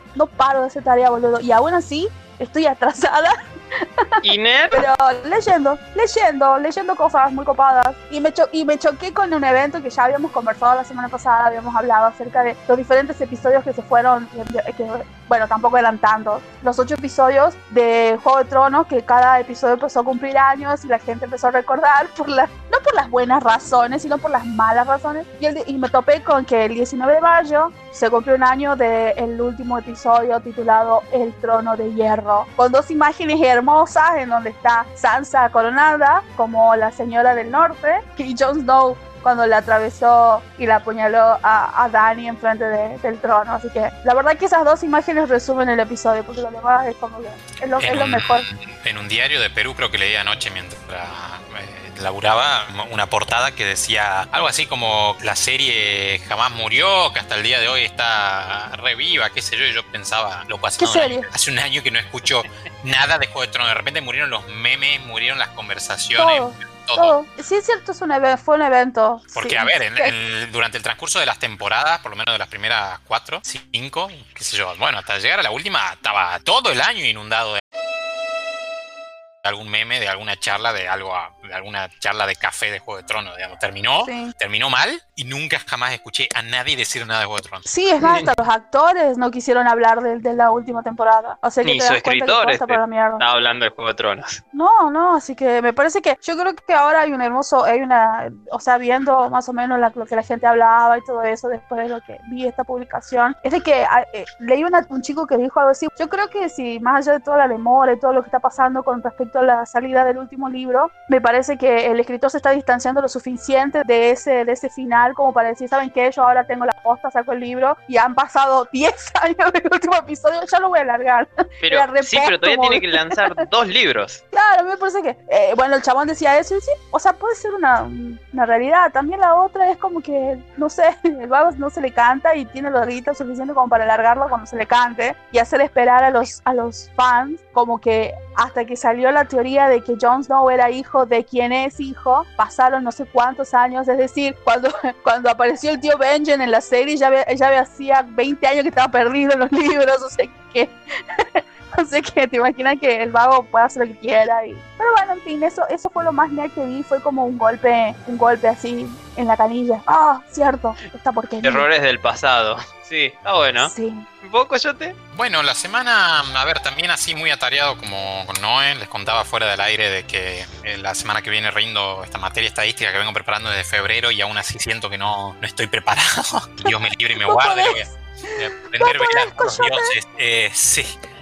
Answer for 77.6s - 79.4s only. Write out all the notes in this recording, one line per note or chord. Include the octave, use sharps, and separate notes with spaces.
E5 E6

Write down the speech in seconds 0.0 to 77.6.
No paro de hacer tarea, boludo. Y aún así, estoy atrasada ¿Y nerd? Pero leyendo, leyendo, leyendo cosas muy copadas. Y me, cho- y me choqué con un evento que ya habíamos conversado la semana pasada, habíamos hablado acerca de los diferentes episodios que se fueron, que- bueno, tampoco eran tantos. Los ocho episodios de Juego de Tronos, que cada episodio empezó a cumplir años y la gente empezó a recordar, por no por las buenas razones, sino por las malas razones. Y, el y me topé con que el 19 de mayo se cumplió un año del último episodio titulado El Trono de Hierro, con dos imágenes hermosas en donde está Sansa coronada como la señora del norte y Jon Snow cuando le atravesó y la apuñaló a, a Dany enfrente de- del trono. Así que la verdad que esas dos imágenes resumen el episodio, porque lo demás es como que es lo, es lo un, mejor. en un diario de Perú, creo que leí anoche mientras eh, laburaba, una portada que decía algo así como la serie jamás murió, que hasta el día de hoy está reviva, qué sé yo. Y yo pensaba, lo pasado hace un año que no escucho nada de Juego de Tronos. De repente murieron los memes, murieron las conversaciones, Todo, todo. Todo. Sí, es cierto, es un fue un evento. Porque, sí. a ver, en- Que- en- durante el transcurso de las temporadas, por lo menos de las primeras cuatro, cinco, qué sé yo, bueno, hasta llegar a la última, estaba todo el año inundado de